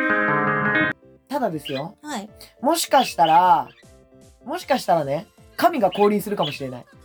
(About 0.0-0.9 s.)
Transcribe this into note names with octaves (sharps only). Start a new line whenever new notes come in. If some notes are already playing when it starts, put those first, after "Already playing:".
Already playing: C4 D#4
G#3
D3
G#3
G#3
D#4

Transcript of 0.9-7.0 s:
ただですよ。はいもしかしたら、もしかしたらね、神が降臨するかもしれない。